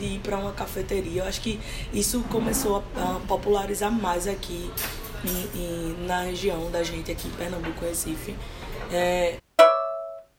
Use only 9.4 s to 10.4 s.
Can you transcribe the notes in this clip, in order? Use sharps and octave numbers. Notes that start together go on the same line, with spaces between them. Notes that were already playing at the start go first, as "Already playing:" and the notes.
B4 C#5 D5 E5